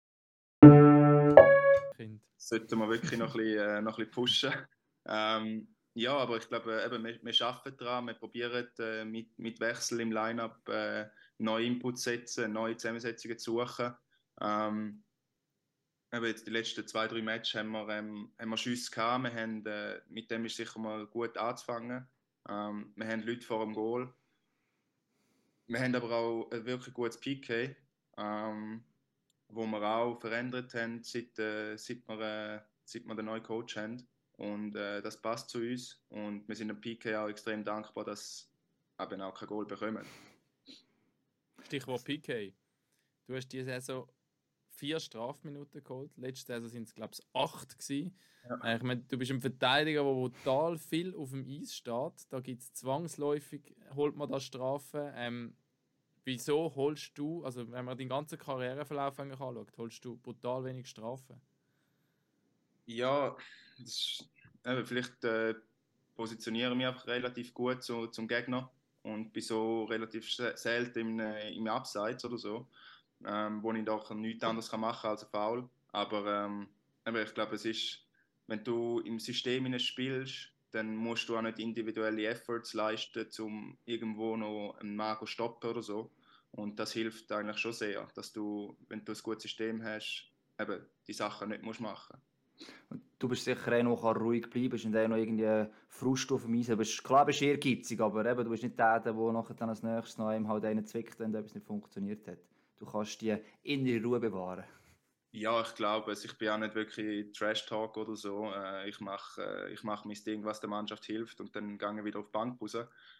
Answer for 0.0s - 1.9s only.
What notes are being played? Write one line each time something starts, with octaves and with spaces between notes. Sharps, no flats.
D3
C#5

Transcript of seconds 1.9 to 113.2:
Das sollten wir wirklich noch ein bisschen, äh, noch ein bisschen pushen. Ähm, ja, aber ich glaube, eben, wir, wir arbeiten daran, wir probieren äh, mit, mit Wechsel im Line-Up äh, neue Inputs setzen, neue Zusammensetzungen zu suchen. Ähm, eben jetzt die letzten zwei, drei Matches haben wir, ähm, haben wir Schüsse gehabt. Wir haben, äh, mit dem ist sicher mal gut anzufangen. Ähm, wir haben Leute vor dem Goal. Wir haben aber auch ein wirklich gutes PK, ähm, wo wir auch verändert haben, seit, äh, seit, wir, äh, seit wir den neuen Coach haben. Und äh, das passt zu uns. Und wir sind dem PK auch extrem dankbar, dass eben auch kein Goal bekommen. Stichwort PK. Du hast diese Saison vier Strafminuten geholt. Letzte Saison sind es, glaube ich, acht. Gewesen. Ja. Äh, ich meine, du bist ein Verteidiger, der total viel auf dem Eis steht. Da gibt es zwangsläufig, holt man da Strafen. Ähm, wieso holst du, also wenn man den ganzen Karriereverlauf anschaut, holst du brutal wenig Strafen? Ja, ist, äh, vielleicht äh, positioniere ich mich einfach relativ gut zu, zum Gegner und bin so relativ selten im, äh, im Abseits oder so, ähm, wo ich doch nichts anderes machen kann als ein Foul. Aber ähm, ich glaube, es ist, wenn du im System spielst, dann musst du auch nicht individuelle Efforts leisten, um irgendwo noch einen Mago stoppen oder so. Und das hilft eigentlich schon sehr, dass du, wenn du ein gutes System hast, eben die Sachen nicht musst machen musst. Du bist sicher einer, der ruhig bleiben kann und noch irgendwie Frust auf dem Eis bist. Klar bist du ehrgeizig, aber eben, du bist nicht der, der nachher dann als nächstes noch einem halt einen zwickt, wenn etwas nicht funktioniert hat. Du kannst die innere Ruhe bewahren. Ja, ich glaube, ich bin auch nicht wirklich Trash-Talk oder so. Äh, ich mache äh, ich mach mein Ding, was der Mannschaft hilft und dann gehe ich wieder auf die Bank raus.